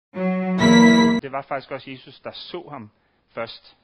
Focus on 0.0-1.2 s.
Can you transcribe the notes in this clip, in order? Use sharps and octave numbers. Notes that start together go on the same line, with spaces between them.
F#3
E2 A#3 E4 B6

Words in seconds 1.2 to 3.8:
Det var faktisk også Jesus, der så ham først.